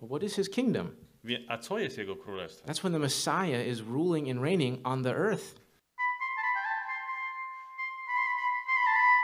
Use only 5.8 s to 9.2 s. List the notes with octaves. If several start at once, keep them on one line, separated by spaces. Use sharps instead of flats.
B5
C6
A5
B5
G5
A5
C6
C6
C6
B5
C6
B5
B5
C6
B5
A5
B5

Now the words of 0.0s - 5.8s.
What is his kingdom? A co jest Jego królestwem? That's when the Messiah is ruling and reigning on the earth.